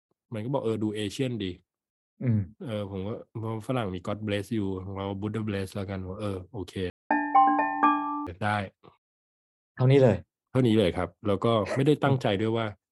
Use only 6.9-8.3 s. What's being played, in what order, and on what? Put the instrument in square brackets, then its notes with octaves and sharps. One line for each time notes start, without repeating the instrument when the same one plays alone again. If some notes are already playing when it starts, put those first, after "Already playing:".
[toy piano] D4 E5 A5
G5 C6
D4
E5 A5
D4 A5 D6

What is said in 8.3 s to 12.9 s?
ได้เท่านี้เลยเท่านี้เลยครับ แล้วก็ไม่ได้ตั้งใจด้วยว่า